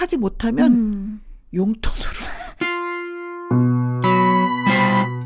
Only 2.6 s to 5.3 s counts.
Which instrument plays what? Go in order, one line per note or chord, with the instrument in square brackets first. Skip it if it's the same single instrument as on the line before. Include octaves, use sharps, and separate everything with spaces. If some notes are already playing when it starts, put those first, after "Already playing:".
[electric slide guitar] F4
[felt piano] B2
[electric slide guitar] F#3 [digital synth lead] B5
[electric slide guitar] G3 F4 C5